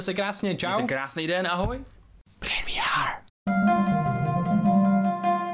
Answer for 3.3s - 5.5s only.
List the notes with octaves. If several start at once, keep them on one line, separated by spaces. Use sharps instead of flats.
G3 F5
G#3
F4
G3
F4
D#3
C3 F5
D#3
F4
F3
F4
G#3
G3 F4
F5
F4
F4